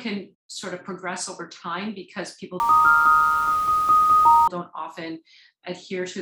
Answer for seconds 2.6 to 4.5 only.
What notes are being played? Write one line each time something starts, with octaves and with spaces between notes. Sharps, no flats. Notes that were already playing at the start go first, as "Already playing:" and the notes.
Already playing: A#5 D6
D#6
F6
D#6
D#6
D#6
D#6
D#6
A#5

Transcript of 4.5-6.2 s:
don't often adhere to